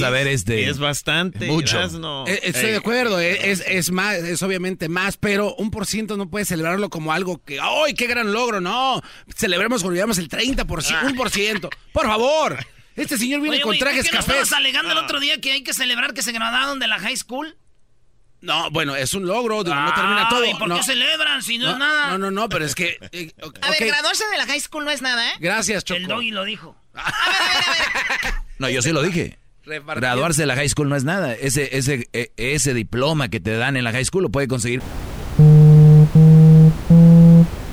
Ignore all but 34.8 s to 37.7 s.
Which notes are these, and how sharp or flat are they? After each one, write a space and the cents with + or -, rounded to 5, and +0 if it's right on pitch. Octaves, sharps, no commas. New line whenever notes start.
D#3 -40
D#3 +30
E3 +25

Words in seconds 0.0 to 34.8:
Vas a ver este, es bastante. Mucho. Eh, estoy de acuerdo, eh, es, es, más, es obviamente más, pero un por ciento no puede celebrarlo como algo que, ¡ay, qué gran logro! No, celebremos cuando llevamos el 30%, un por ciento. Por favor, este señor viene con trajes cafés. estabas alegando el ah. otro día que hay que celebrar que se graduaron de la high school? No, bueno, es un logro, no termina todo. ¿Y por qué celebran si no, es nada? No, no, no, pero es que... Eh, a ver, graduarse de la high school no es nada, ¿eh? Gracias, Choco. El doggy lo dijo. no, yo sí lo dije. Graduarse de la high school no es nada. Ese, ese, e, ese diploma que te dan en la high school lo puede conseguir